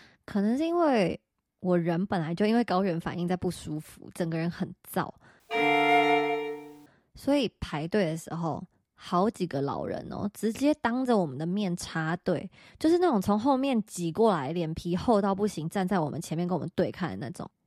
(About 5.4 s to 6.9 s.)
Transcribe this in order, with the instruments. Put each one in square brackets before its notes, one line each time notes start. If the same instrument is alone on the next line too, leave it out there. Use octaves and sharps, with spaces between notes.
[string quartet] D3 A#4 [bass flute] A4 [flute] F5